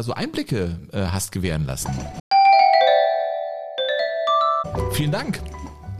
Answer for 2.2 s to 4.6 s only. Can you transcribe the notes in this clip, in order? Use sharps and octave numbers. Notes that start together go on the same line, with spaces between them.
G5
G5
E5
F#5
E5
C5
D5
C5
D5
E5
D6
E6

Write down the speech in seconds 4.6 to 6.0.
Vielen Dank.